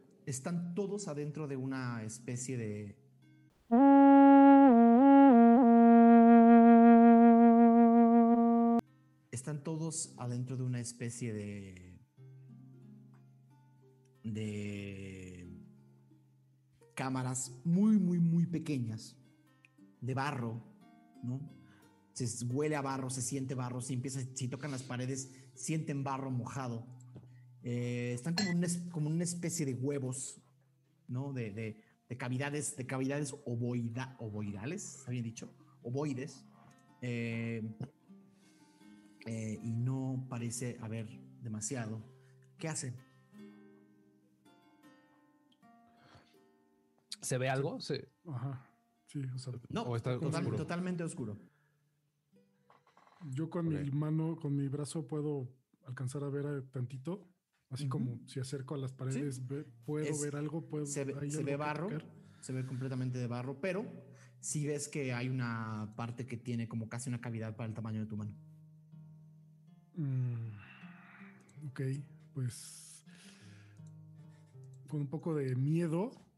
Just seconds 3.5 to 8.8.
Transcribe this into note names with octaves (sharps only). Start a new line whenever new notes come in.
A#3
C#4
A#3
C#4
A#3
C#4
A#3
A#3